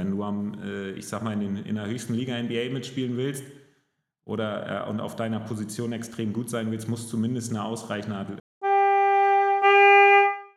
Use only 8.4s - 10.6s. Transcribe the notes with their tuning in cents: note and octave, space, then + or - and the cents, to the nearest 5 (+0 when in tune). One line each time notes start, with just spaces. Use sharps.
G4 +20
G4 +40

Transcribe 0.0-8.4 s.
Wenn du am, äh, ich sag mal, in, den, in der höchsten Liga NBA mitspielen willst, oder äh, und auf deiner Position extrem gut sein willst, musst du zumindest eine ausreichende